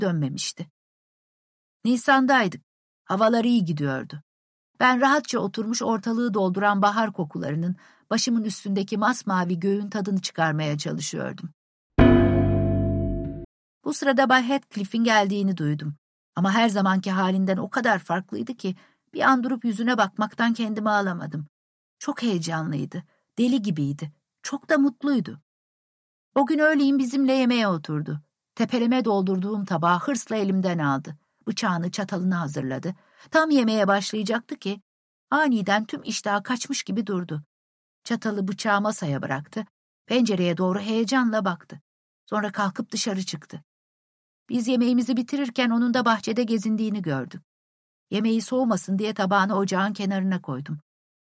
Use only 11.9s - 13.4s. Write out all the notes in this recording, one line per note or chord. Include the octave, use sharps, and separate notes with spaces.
G1 B3 C#4 F4 E5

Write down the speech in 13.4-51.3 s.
Bu sırada Bay Heathcliff'in geldiğini duydum. Ama her zamanki halinden o kadar farklıydı ki bir an durup yüzüne bakmaktan kendimi alamadım. Çok heyecanlıydı, deli gibiydi, çok da mutluydu. O gün öğleyin bizimle yemeğe oturdu. Tepeleme doldurduğum tabağı hırsla elimden aldı. Bıçağını çatalını hazırladı. Tam yemeğe başlayacaktı ki aniden tüm iştahı kaçmış gibi durdu. Çatalı bıçağı masaya bıraktı. Pencereye doğru heyecanla baktı. Sonra kalkıp dışarı çıktı. Biz yemeğimizi bitirirken onun da bahçede gezindiğini gördük. Yemeği soğumasın diye tabağını ocağın kenarına koydum.